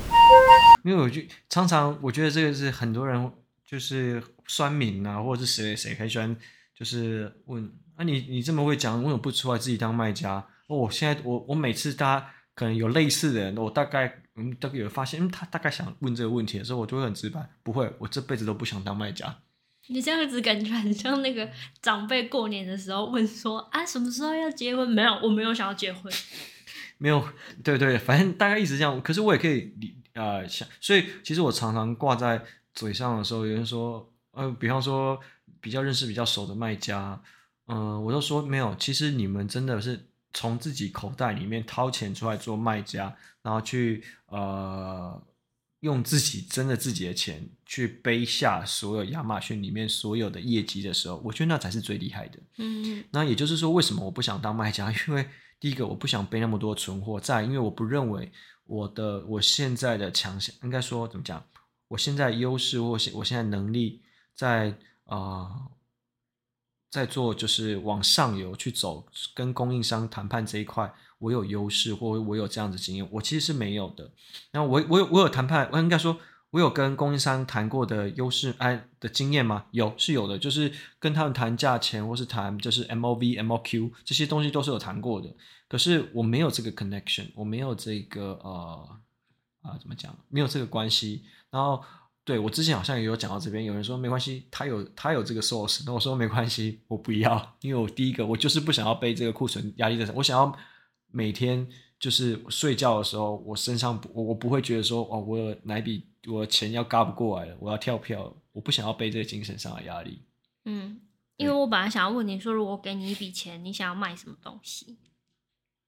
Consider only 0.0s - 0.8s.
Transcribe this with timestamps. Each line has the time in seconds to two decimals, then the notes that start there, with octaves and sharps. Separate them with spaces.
0.11 A#5
0.30 C5
0.48 A#5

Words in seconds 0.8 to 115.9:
因为我就常常我觉得这个是很多人就是酸民啊，或者是谁谁很喜欢就是问啊你，你你这么会讲，为什么不出来自己当卖家？哦，我现在我我每次大家可能有类似的人，我大概嗯大概有发现，嗯，他大概想问这个问题的时候，我就会很直白，不会，我这辈子都不想当卖家。你这样子感觉很像那个长辈过年的时候问说啊，什么时候要结婚？没有，我没有想要结婚。没有，对对，反正大概意思这样。可是我也可以理啊想，所以其实我常常挂在嘴上的时候，有人说，呃，比方说比较认识比较熟的卖家，嗯、我都说没有。其实你们真的是从自己口袋里面掏钱出来做卖家，然后去呃。用自己真的自己的钱去背下所有亚马逊里面所有的业绩的时候，我觉得那才是最厉害的。嗯，那也就是说，为什么我不想当卖家？因为第一个，我不想背那么多存货；再，因为我不认为我的我现在的强项，应该说怎么讲？我现在优势或现我现在能力在啊。呃在做就是往上游去走，跟供应商谈判这一块，我有优势，或我有这样子经验，我其实是没有的。然后我我有我有谈判，我应该说，我有跟供应商谈过的优势哎的经验吗？有是有的，就是跟他们谈价钱，或是谈就是 MOV、MOQ 这些东西都是有谈过的。可是我没有这个 connection，我没有这个呃 啊、怎么讲，没有这个关系，然后。对，我之前好像也有讲到这边，有人说没关系，他有他有这个 source，那我说没关系，我不要，因为我第一个我就是不想要背这个库存压力的，我想要 每天就是睡觉的时候，我身上我我不会觉得说哦，我有哪笔我的钱要嘎不过来了，我要跳票，我不想要背这个精神上的压力。嗯，因为我本来想要问你说，如果给你一笔钱，你想要卖什么东西？